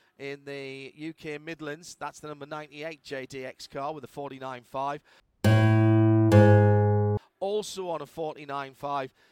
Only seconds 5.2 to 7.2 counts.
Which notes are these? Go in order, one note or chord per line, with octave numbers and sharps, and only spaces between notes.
A2
G#2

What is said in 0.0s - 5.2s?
in the UK Midlands. That's the number 98 JDX car with a 49.5.